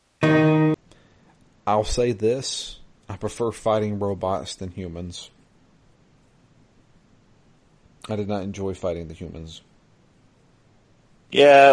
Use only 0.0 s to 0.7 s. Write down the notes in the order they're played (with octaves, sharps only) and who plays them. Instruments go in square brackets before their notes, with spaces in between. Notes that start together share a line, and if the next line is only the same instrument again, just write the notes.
[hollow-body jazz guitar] D#3 D#4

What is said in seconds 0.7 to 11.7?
I'll say this. I prefer fighting robots than humans. I did not enjoy fighting the humans. Yeah,